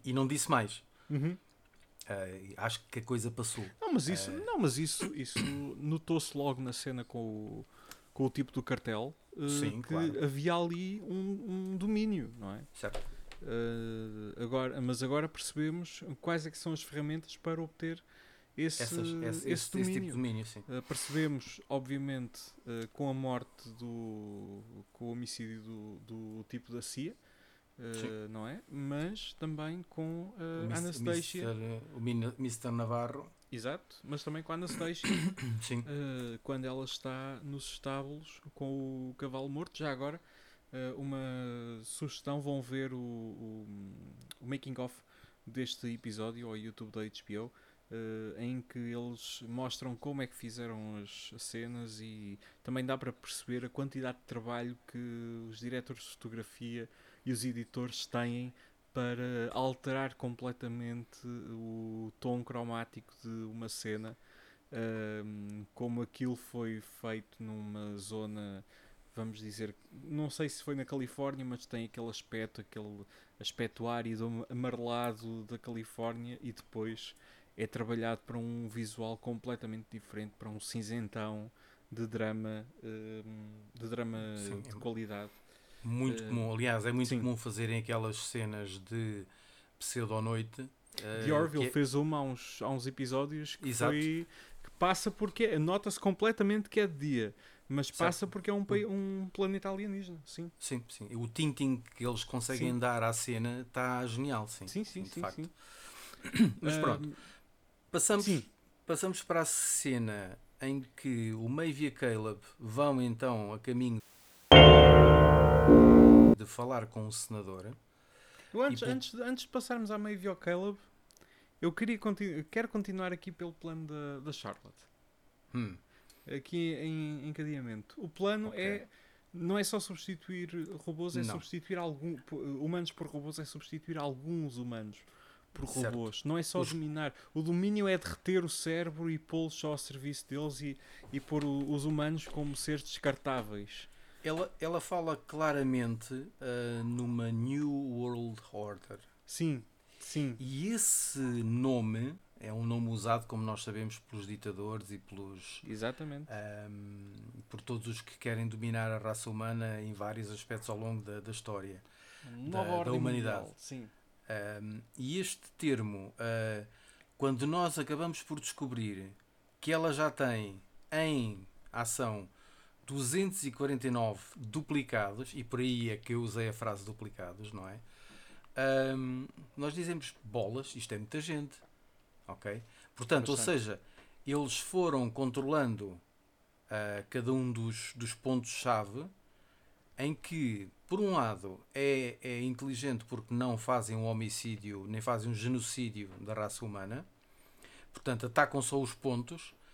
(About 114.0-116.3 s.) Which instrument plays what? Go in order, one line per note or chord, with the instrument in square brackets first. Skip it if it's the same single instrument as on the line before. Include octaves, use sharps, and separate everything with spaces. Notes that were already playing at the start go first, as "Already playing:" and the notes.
[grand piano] G#1 G7 [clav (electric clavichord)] D2 F#4 F5
[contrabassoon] A#1